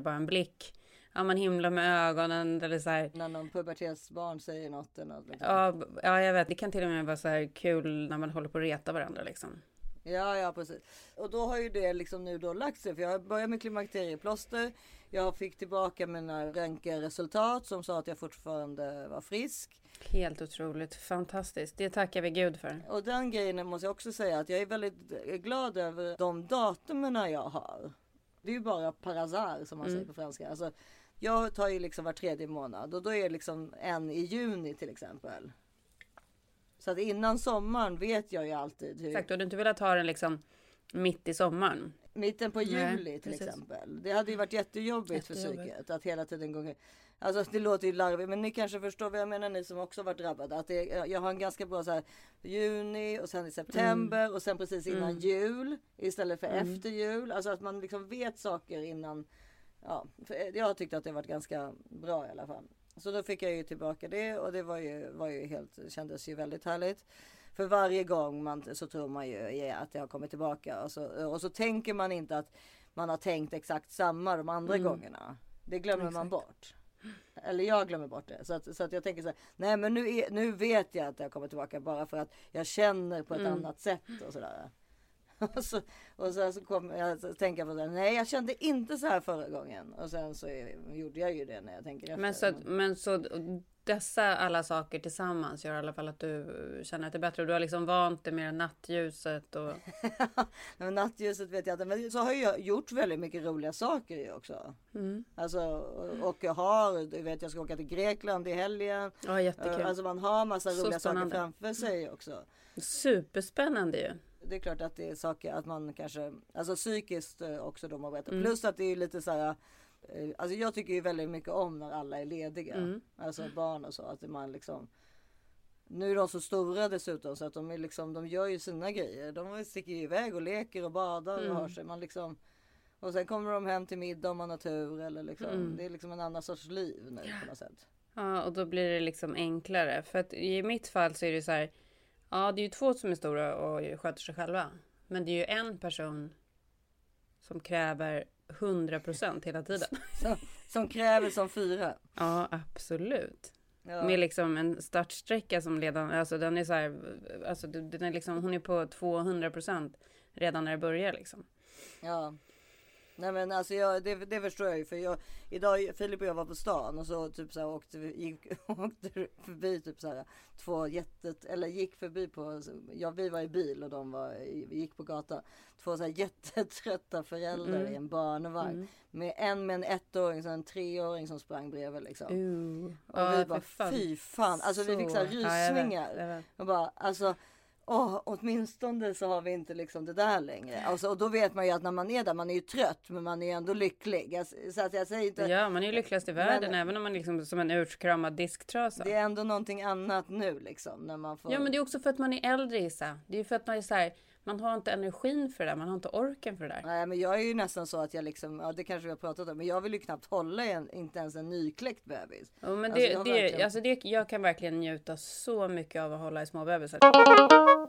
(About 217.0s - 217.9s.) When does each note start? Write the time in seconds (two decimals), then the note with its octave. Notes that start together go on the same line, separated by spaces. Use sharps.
217.02 C#4 C#5
217.14 C#4
217.18 A#4
217.26 C#4
217.29 A#4
217.34 G#4
217.38 C#4
217.50 D#4 A#4
217.67 C#5